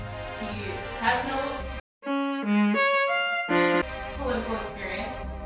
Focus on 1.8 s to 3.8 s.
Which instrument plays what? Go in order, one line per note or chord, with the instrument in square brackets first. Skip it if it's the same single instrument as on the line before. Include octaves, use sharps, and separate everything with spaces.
[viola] C#4
G#3
C#5
F5
F3 D4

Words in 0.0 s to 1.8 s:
He has no